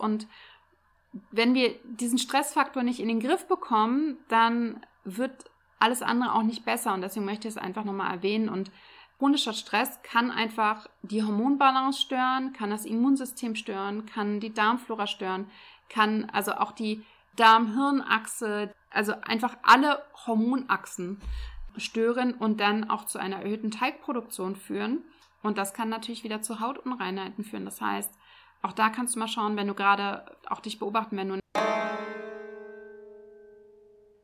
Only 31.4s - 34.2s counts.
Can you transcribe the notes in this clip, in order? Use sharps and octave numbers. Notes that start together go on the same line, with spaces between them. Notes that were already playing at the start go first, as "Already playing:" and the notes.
G#3 A3